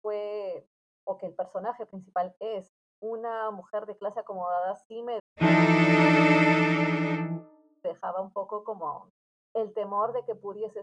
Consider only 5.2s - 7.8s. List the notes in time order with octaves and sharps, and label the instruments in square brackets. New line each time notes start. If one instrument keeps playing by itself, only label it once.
[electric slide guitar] E3 F3 [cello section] D4 D#4 A4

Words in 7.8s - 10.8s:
dejaba un poco como el temor de que pudiese